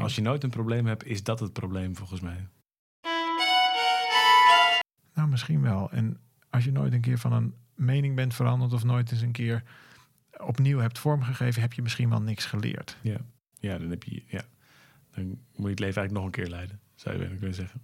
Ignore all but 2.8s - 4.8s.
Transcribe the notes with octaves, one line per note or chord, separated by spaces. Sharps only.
E4
F#5
A#4 F#5
A4 B5
F5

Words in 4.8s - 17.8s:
Nou, misschien wel. En als je nooit een keer van een mening bent veranderd of nooit eens een keer opnieuw hebt vormgegeven, heb je misschien wel niks geleerd. Ja, ja dan heb je... Ja. Dan moet je het leven eigenlijk nog een keer leiden, zou je kunnen zeggen.